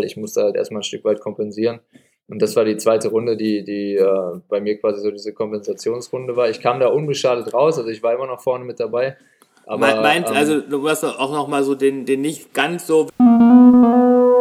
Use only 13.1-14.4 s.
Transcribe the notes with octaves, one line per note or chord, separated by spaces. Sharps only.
B3
A#3
A#3
B3
B3
A#3
B3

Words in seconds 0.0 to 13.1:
Ich musste halt erstmal ein Stück weit kompensieren. Und das war die zweite Runde, die, die äh, bei mir quasi so diese Kompensationsrunde war. Ich kam da unbeschadet raus, also ich war immer noch vorne mit dabei. Aber, Meint, ähm, also du hast auch noch mal so den, den nicht ganz so